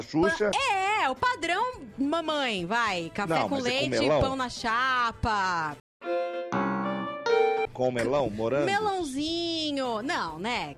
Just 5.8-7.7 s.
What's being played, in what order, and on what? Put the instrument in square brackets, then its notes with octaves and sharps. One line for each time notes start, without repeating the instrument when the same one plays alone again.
[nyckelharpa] F4 C5
[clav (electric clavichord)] C2 [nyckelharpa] C#4
[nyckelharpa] D5
[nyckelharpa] A4 G5 [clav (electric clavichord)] A#4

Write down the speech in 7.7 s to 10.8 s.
Com melão, morango. Melãozinho. Não, né?